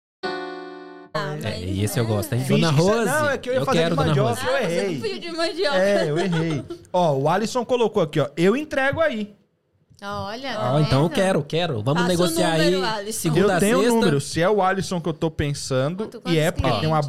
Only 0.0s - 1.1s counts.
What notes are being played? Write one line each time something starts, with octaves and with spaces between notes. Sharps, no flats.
F3 D4 F#4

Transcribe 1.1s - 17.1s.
Ah, né? mas- É, e esse eu gosto? Finge Dona Rose. Não, é que eu ia fazer quero, de mandioca. Eu Ah, você errei. não pediu de mandioca. É, eu errei. Ó, o Alisson colocou aqui, ó. Eu entrego aí. Olha, Ah, tá então eu quero, quero. Vamos Passa o negociar número, aí. Alisson. Segunda eu a tenho o sexta. número. Se é o Alisson que eu tô pensando, Quanto- e é porque tem uma clientes?